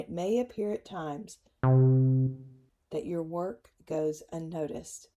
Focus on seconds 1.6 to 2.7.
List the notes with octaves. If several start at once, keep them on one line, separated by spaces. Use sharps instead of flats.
C3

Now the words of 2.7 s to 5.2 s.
that your work goes unnoticed.